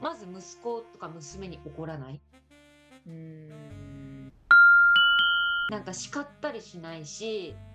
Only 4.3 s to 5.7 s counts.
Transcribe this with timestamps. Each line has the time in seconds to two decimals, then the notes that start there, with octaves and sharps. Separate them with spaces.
4.51 F6
4.96 F#7
5.19 G7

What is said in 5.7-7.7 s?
なんか叱ったりしないし、